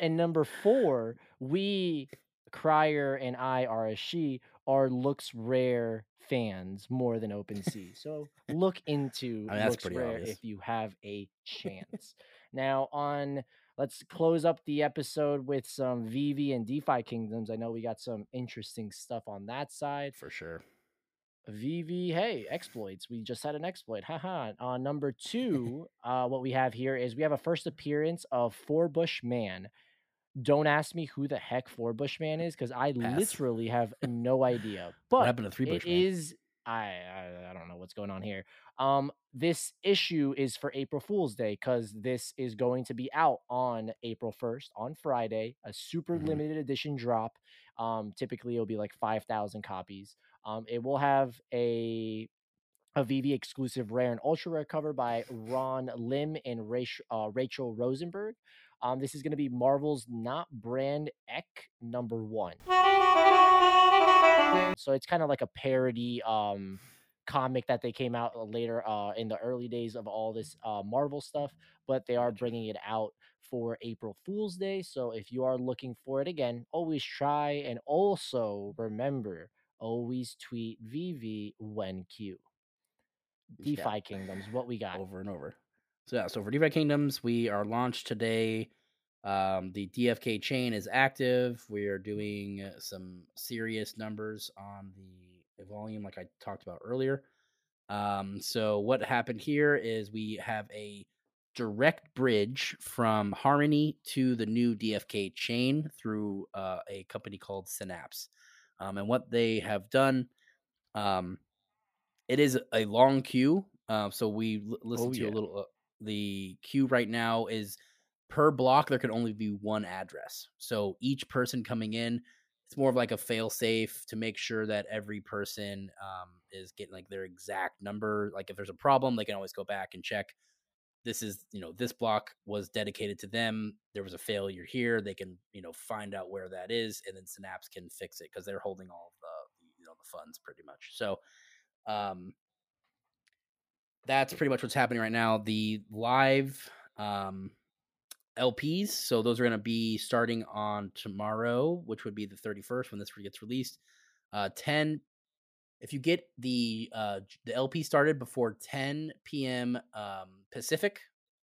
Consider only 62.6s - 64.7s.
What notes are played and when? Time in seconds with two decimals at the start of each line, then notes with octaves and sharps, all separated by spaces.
62.69 F#4
62.83 G4
63.00 F#4
63.15 E4
63.24 G4
63.31 F#4
63.60 F#4
63.91 G4
64.00 E4
64.07 F#4
64.22 E4
64.38 D4
64.53 F#3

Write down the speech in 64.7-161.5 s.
So it's kind of like a parody um, comic that they came out later uh, in the early days of all this uh, Marvel stuff, but they are bringing it out for April Fool's Day. So if you are looking for it again, always try and also remember always tweet VeVe when Q. Yeah. DeFi Kingdoms, what we got? over and over. So yeah, so for DeFi Kingdoms, we are launched today. Um, the DFK chain is active. We are doing some serious numbers on the volume, like I talked about earlier. Um, so what happened here is we have a direct bridge from Harmony to the new DFK chain through uh, a company called Synapse. Um, and what they have done, um, it is a long queue. Uh, so we l- listened Oh, to yeah. a little. Uh, the queue right now is per block. There can only be one address. So each person coming in, it's more of like a fail safe to make sure that every person um, is getting like their exact number. Like if there's a problem, they can always go back and check. This is you know this block was dedicated to them. There was a failure here. They can you know find out where that is, and then Synapse can fix it because they're holding all the you know the funds pretty much. So. Um, that's pretty much what's happening right now. The live um, LPs, so those are going to be starting on tomorrow, which would be the 31st when this gets released. Uh, 10. If you get the uh, the LP started before 10 p.m. Um, Pacific